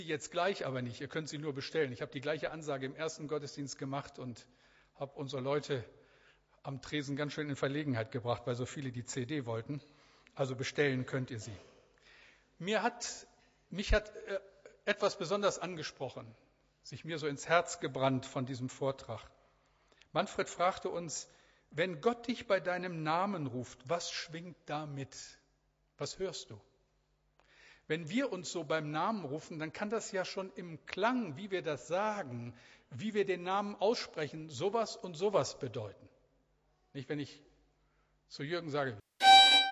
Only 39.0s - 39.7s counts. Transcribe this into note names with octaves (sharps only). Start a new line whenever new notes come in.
G5